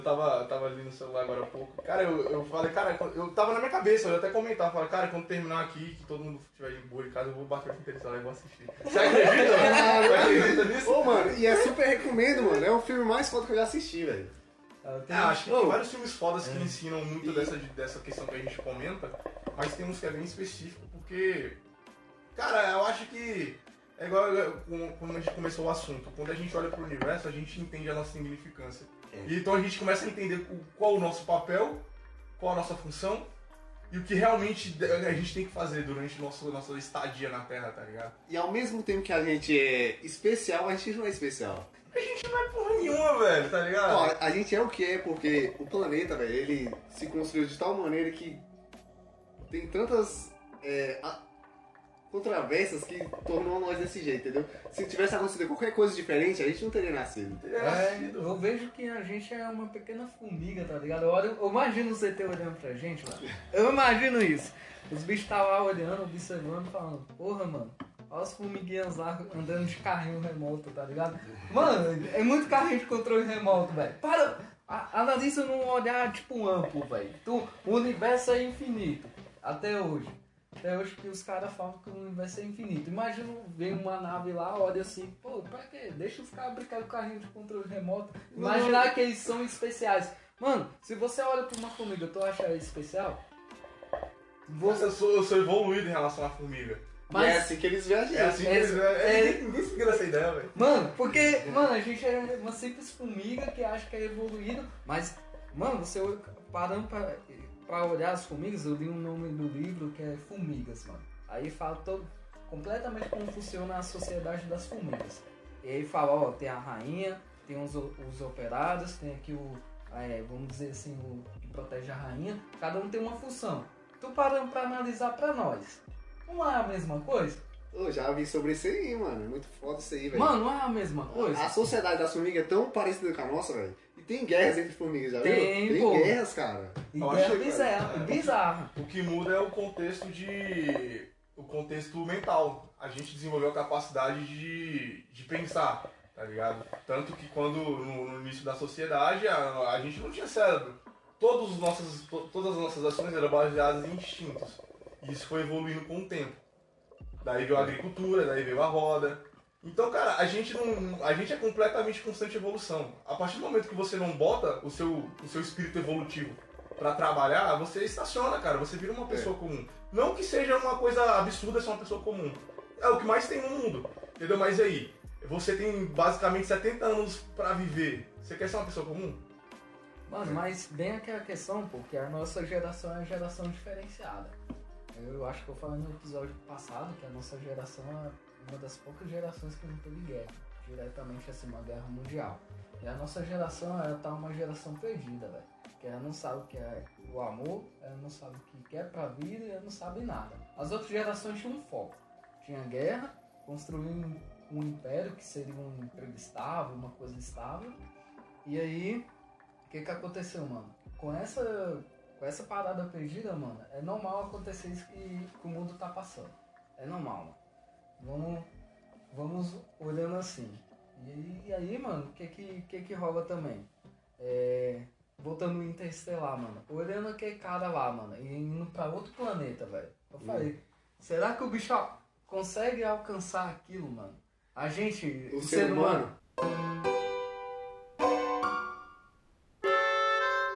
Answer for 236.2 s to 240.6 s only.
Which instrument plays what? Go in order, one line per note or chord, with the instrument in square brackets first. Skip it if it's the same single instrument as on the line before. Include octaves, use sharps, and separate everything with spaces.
[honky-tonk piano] E3 C5
G4 B4
D4 B4 C5 F#5
C#6 D6 F6
[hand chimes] G4 C#5 E6 [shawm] A4
[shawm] C5